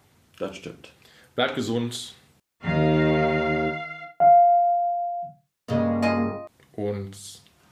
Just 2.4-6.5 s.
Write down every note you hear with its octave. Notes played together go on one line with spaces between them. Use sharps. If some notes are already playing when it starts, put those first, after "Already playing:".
D#2 D#3 F5
F5
G2 C#3 G#3 A#3
F4 G#4 D#5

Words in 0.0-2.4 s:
Das stimmt. Bleibt gesund